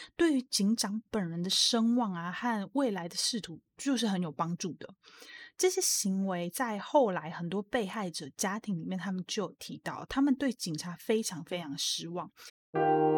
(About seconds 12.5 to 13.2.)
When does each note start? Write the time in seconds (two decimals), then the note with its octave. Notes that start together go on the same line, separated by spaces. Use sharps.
12.75 D#3 F4 G4